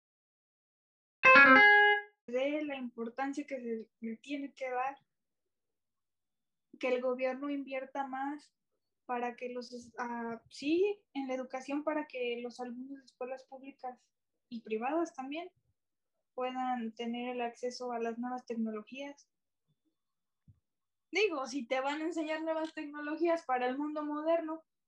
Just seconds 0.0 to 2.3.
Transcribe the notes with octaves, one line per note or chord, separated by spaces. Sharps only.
C5
C#4
C4
G#4